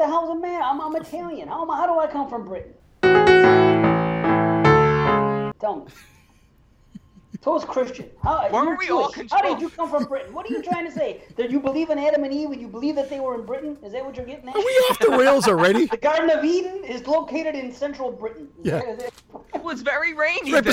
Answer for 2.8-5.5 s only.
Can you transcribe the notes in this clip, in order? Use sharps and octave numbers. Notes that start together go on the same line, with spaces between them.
A1 F#4
G#4
F#4
A2 E3
A1
A2 E3
D2 A4
C#3 G#3